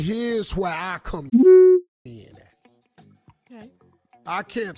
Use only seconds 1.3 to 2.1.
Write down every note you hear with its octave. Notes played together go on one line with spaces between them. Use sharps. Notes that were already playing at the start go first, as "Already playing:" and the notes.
A#3
C4
F#4